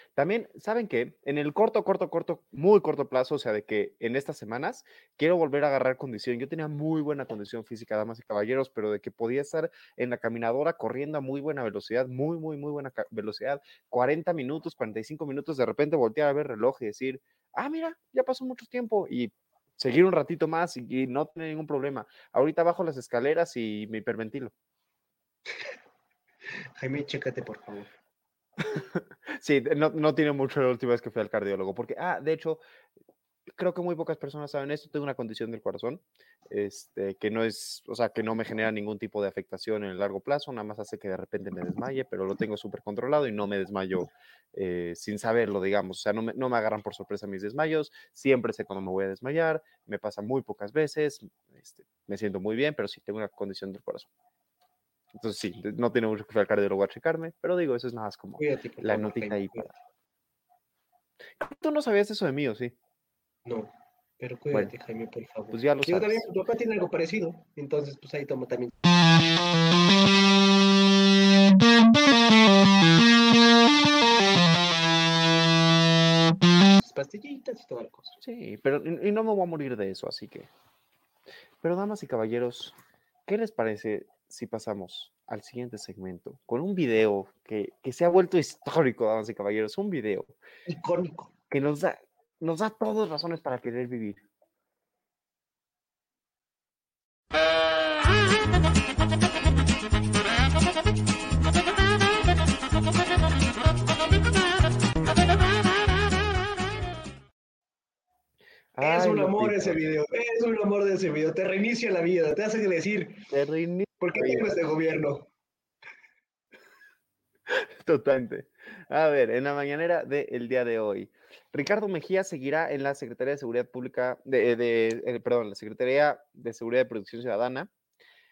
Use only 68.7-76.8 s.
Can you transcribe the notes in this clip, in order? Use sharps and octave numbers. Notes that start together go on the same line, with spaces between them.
F3
E3
E3
F3
E3
F3
G3
G3
A#3
D4
C#4
A#3
A3
G3
G3
E3
A#3
A#3
D4
D4
A#3
G3
F3
E3
F3
E3
F3
G3